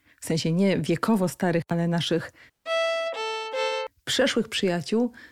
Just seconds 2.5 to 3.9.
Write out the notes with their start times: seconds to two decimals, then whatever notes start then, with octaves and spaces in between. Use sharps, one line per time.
2.67 E5
3.15 A4
3.53 A4 C5